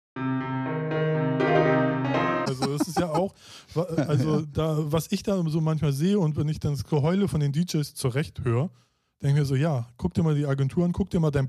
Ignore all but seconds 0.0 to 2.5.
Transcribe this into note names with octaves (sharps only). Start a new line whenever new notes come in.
C3
C3
D#3
D#3
C3
D#3 G4
F4
D#4 G4
C3
C3
C#4
F3 C4 D#4